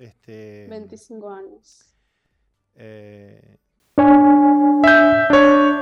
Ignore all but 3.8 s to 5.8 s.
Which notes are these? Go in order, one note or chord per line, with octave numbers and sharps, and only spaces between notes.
D4 C#5 G#5
E5 G6
D4 C#5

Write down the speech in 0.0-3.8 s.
Este, 25 años. Eh,